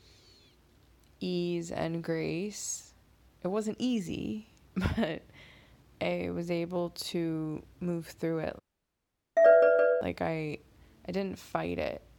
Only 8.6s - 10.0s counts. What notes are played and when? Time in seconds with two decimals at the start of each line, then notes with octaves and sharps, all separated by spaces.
9.37 E5
9.44 B4 D5
9.62 B4 D5
9.79 B4 D5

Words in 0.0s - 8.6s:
ease and grace. It wasn't easy, but I was able to move through it.